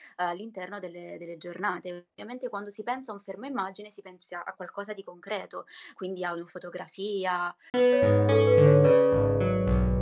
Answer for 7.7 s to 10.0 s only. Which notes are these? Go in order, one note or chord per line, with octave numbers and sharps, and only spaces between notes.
B3 B4
C#5
G#2
C#4 A4
B4
D3
C#5
C#3 B4 D5
G#1
F#3
B1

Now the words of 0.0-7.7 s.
all'interno delle, delle giornate. Ovviamente quando si pensa a un fermo immagine si pensa a qualcosa di concreto, quindi a una fotografia